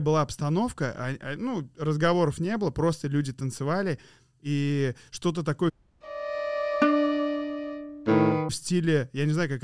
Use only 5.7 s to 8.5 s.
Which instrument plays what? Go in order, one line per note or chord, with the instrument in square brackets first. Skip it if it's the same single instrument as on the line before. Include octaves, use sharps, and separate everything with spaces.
[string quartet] D5 D#5
[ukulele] D4
[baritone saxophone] A2 [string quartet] D#3 B4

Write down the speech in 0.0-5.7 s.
была обстановка, а- а, ну, разговоров не было, просто люди танцевали, и что-то такое